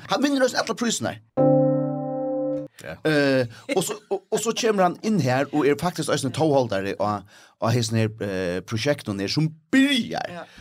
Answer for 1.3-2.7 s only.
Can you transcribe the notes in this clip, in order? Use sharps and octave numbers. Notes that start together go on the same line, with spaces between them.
D3 C4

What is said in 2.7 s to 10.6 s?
Eh och så och, och så kommer han in här och är faktiskt en toehållare och och his ner uh, projekt och ner som börjar yeah.